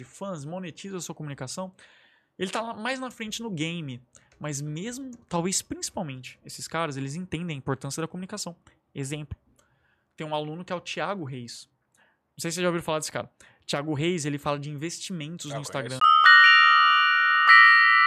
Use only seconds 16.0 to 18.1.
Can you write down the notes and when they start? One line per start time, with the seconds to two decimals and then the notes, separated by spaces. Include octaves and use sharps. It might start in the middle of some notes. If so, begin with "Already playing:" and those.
16.01 D#6 E6
16.24 D6 F6 F#6 A#6 F#7
16.44 D7 F7
17.48 D6 E6 A#6 B6 D7 F#7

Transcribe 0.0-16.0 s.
fãs, monetiza a sua comunicação. Ele tá mais na frente no game, mas mesmo, talvez principalmente, esses caras, eles entendem a importância da comunicação. Exemplo. Tem um aluno que é o Thiago Reis. Não sei se você já ouviu falar desse cara. Thiago Reis, ele fala de investimentos Ah, no Instagram.